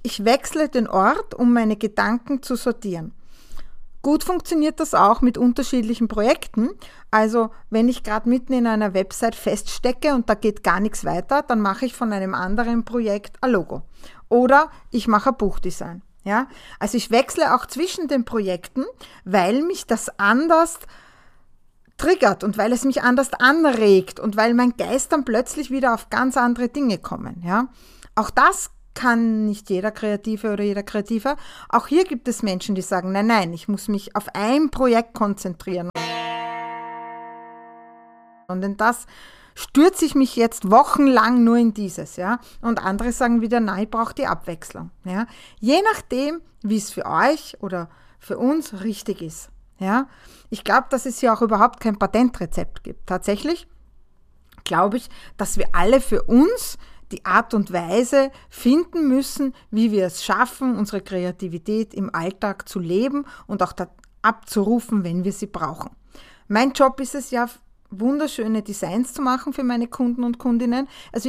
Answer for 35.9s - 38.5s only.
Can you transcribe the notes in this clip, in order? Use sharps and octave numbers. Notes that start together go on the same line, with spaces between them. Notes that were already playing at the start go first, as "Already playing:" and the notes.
E3 A#3 A#4